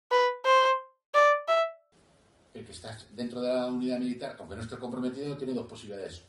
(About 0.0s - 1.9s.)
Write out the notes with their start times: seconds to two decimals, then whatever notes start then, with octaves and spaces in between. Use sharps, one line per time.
0.11 B4
0.46 C5
1.14 D5
1.48 E5